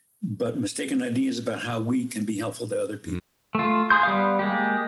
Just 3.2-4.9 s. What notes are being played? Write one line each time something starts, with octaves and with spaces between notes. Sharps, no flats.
A3 F4
G#4 C6 G6
G3 B3 F5
G#3 A#3 G4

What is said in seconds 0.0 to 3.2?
but mistaken ideas about how we can be helpful to other people.